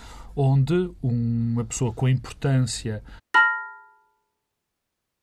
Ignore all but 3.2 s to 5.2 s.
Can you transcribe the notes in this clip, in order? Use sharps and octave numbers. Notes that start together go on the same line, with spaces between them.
A5 B5 F6 A#6